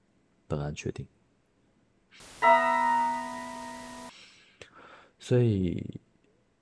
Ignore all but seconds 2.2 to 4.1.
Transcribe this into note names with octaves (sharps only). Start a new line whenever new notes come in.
B3 E5 A#5 B5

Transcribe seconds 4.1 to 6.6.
所以